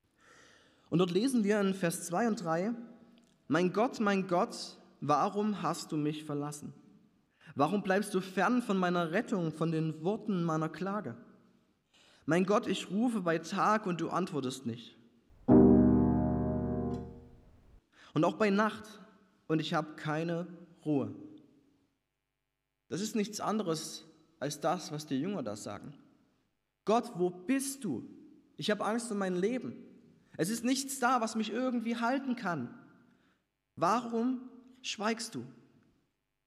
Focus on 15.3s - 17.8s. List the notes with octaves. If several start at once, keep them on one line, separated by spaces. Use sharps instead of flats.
D#2 B2 D#3 G3 B3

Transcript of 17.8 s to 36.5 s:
Und auch bei Nacht und ich habe keine Ruhe. Das ist nichts anderes als das, was die Jünger da sagen. Gott, wo bist du? Ich habe Angst um mein Leben. Es ist nichts da, was mich irgendwie halten kann. Warum schweigst du?